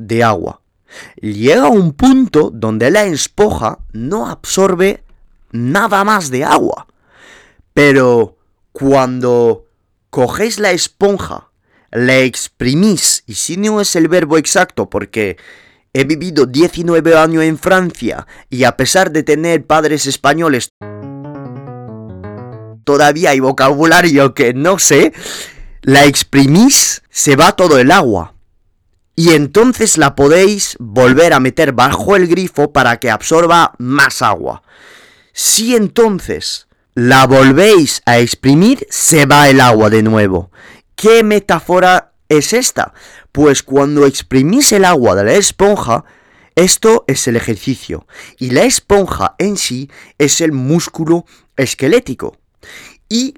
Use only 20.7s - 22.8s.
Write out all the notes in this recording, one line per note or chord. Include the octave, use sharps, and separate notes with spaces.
G#2 G#3
C#3 C#4
D3 D4
C#3 C#4
B2 B3
C#3 C#4
B2 B3
A2 A3
F#2 F#3
G#2 G#3
B2 B3
A2 A3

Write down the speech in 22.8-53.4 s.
todavía hay vocabulario que no sé, la exprimís, se va todo el agua. Y entonces la podéis volver a meter bajo el grifo para que absorba más agua. Si entonces la volvéis a exprimir, se va el agua de nuevo. ¿Qué metáfora es esta? Pues cuando exprimís el agua de la esponja, esto es el ejercicio. Y la esponja en sí es el músculo esquelético. Y